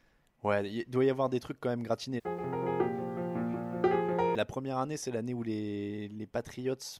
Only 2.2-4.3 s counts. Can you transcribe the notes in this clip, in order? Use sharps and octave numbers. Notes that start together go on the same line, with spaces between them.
F3 G#4
G#4
C3
A#4
F3 G#4
A#2 G4
F3
F3
A#2
A#2
F3
G4
F3 G#4
F3
A#4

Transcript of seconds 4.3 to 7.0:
La première année, c'est l'année où les, les Patriots